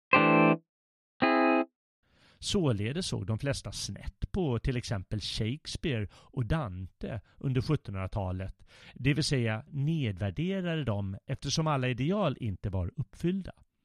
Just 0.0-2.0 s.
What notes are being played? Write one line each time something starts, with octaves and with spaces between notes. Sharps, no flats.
E3 A3 D4 G4 C5
C4 E4 G#4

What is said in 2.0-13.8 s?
Således såg de flesta snett på till exempel Shakespeare och Dante under 1700-talet, det vill säga nedvärderade dem eftersom alla ideal inte var uppfyllda.